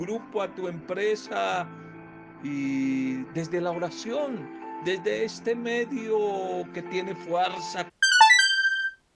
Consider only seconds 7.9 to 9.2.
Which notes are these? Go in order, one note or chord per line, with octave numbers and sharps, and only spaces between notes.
G6
F#6
A5
B6
G6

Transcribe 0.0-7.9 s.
grupo, a tu empresa y desde la oración, desde este medio que tiene fuerza,